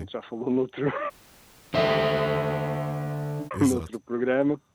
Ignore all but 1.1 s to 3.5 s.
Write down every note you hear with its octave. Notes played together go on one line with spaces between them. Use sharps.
D3 C5 E5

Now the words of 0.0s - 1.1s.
a gente já falou noutro,